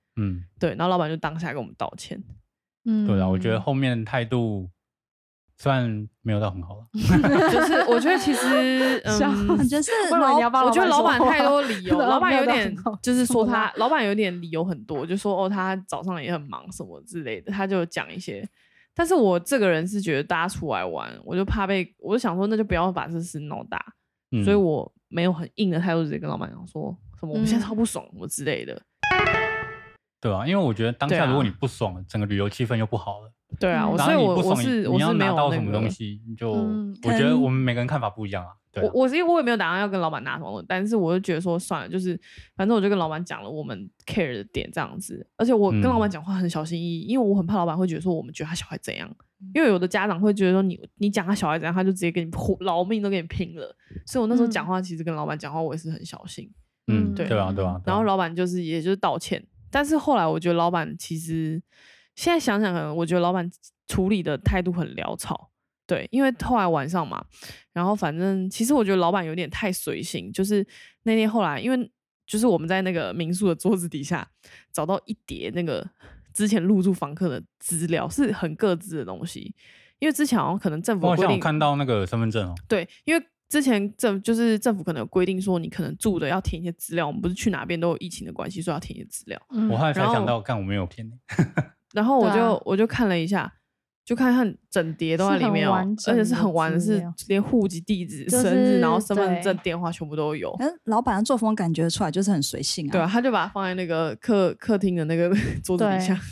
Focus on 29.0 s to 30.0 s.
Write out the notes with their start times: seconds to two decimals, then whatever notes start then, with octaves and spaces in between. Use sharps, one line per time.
29.03 G#5
29.11 F#4
29.19 G#4
29.27 E5
29.34 A4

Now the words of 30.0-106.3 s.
对啊，因为我觉得当下如果你不爽，整个旅游气氛又不好了。对啊，所以我我后你不爽，你你要是我是没有拿到什么那个东西，你就嗯我觉得我们每个人看法不一样啊。对啊。我我是因为我也没有打算要跟老板拿什么，但是我就觉得说算了，就是 反正我就跟老板讲了我们 care 的点这样子，而且我跟嗯老板讲话很小心翼翼，因为我很怕老板会觉得说我们觉得他小孩怎样，因为有的家长会觉得说你你讲他小孩怎样，他就直接跟你活劳命都跟你拼了，所以我那时候嗯。讲话其实跟老板讲话我也是很小心，嗯，对。对啊，对啊。对啊。然后老板就是也就是道歉，但是后来我觉得老板其实现在想想，可能我觉得老板处理的态度很潦草。对，因为后来晚上嘛，然后反正其实我觉得老板有点太随性，就是那天后来，因为就是我们在那个民宿的桌子底下找到一叠那个之前入住房客的资料，是很各自的东西，因为之前好像可能政府我好像看到那个身份证哦，对，因为之前政就是政府可能有规定说，你可能住的要填一些资料，我们不是去哪边都有疫情的关系，所以要填一些资料。嗯我后来才想到，看我没有填欸然后我就、啊我就看了一下，就看看整叠都在里面哦、而且是很完整，是连户籍地址、就是生日，然后身份证、电话全部都有。嗯老板的作风感觉出来就是很随性啊。对啊，他就把它放在那个客客厅的那个桌子底下，